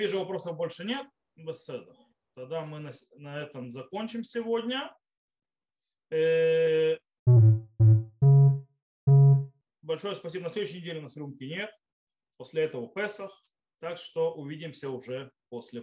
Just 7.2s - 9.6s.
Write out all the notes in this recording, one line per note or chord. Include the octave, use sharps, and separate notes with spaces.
B2
A2
A2
C#3
C#3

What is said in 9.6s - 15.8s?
большое спасибо. На следующей неделе у нас рюмки нет. После этого Песах. Так что увидимся уже после